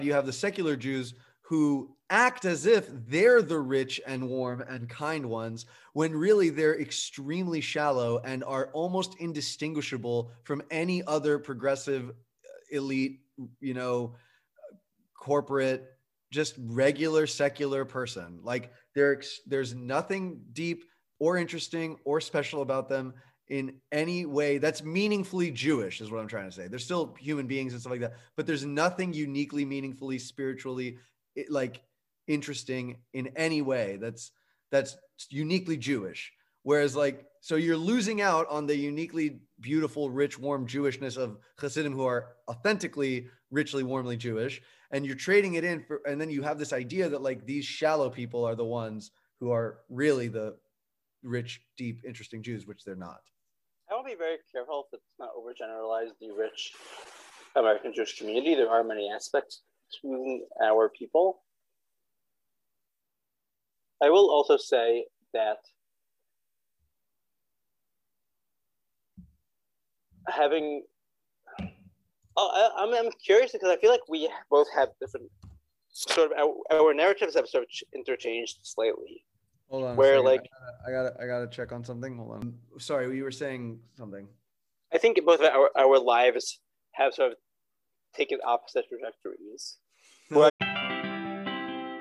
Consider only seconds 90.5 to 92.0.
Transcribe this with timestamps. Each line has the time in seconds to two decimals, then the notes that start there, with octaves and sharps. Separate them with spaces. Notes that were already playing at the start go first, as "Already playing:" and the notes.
90.61 G3 E5 G5
90.76 D5 F5
90.82 C4
90.90 E4 G4
91.03 G3 E4 G4
91.25 G3
91.46 C4 E4 G4
91.68 C4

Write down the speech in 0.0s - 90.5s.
you have the secular Jews who act as if they're the rich and warm and kind ones, when really they're extremely shallow and are almost indistinguishable from any other progressive, uh, elite, you know, corporate just regular secular person. Like there, there's nothing deep or interesting or special about them in any way that's meaningfully Jewish, is what I'm trying to say. They're still human beings and stuff like that, but there's nothing uniquely, meaningfully, spiritually, like interesting in any way that's that's uniquely Jewish. Whereas, like, so you're losing out on the uniquely beautiful, rich, warm Jewishness of Hasidim who are authentically, richly, warmly Jewish, and you're trading it in for, and then you have this idea that like these shallow people are the ones who are really the rich, deep, interesting Jews, which they're not. I to be very careful to not overgeneralize the rich American Jewish community. There are many aspects to our people. I will also say that having oh, I, am I'm, I'm curious because I feel like we both have different sort of our, our narratives have sort of interchanged slightly. Hold on. Where like I gotta, I gotta check on something. Hold on. Sorry, you were saying something. I think both of our our lives have sort of taken opposite trajectories. Where